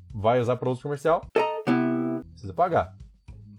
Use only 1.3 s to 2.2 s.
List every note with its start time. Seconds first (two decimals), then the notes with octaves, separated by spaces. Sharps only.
1.36 A4 D#5 A#5
1.67 C3 B3 E4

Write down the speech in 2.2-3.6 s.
Precisa pagar.